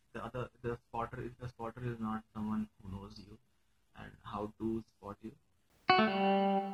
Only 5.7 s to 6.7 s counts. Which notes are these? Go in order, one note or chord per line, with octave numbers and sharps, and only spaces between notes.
F#4
A3
G3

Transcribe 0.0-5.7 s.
the other the spotter if the spotter is not someone who knows you and how to spot you,